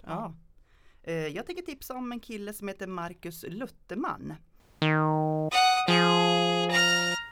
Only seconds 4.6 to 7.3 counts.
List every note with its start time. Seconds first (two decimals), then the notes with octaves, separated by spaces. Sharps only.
4.82 D#3
5.51 F#5 D#6
5.88 F3 G#4
6.71 A#5 F6